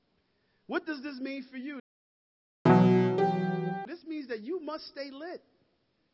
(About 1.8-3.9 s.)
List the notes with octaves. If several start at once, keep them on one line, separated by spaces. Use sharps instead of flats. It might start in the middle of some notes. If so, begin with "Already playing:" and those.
B2 E3 F#3
G4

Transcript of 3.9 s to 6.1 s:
This means that you must stay lit.